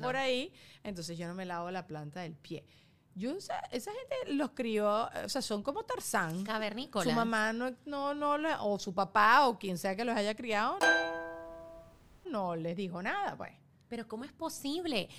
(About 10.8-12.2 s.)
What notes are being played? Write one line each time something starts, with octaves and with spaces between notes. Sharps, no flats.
E3 G5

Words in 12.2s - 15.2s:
no les dijo nada, pues. Pero ¿cómo es posible?